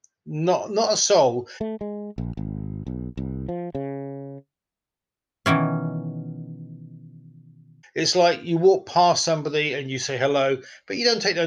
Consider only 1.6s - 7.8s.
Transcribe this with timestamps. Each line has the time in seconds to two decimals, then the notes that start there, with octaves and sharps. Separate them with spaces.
1.61 A3
1.81 G#3
2.18 A#1
2.37 G#1
2.87 B1
3.17 C2
3.49 F3
3.75 C#3
5.46 B2 D#3 E3 C#4